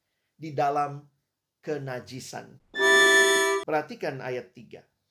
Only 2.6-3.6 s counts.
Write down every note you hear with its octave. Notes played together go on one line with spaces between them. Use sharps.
E4 G4 A6